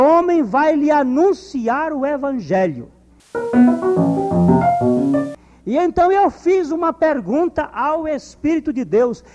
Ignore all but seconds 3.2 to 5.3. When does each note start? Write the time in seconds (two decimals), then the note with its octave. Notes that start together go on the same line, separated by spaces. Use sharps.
3.35 A#4
3.53 B3
3.67 E4
3.82 F#4
3.96 A1
4.17 G4
4.31 F2
4.48 C3
4.61 F5
4.81 B2
4.97 C#3
5.14 D5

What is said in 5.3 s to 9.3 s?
E então eu fiz uma pergunta ao Espírito de Deus: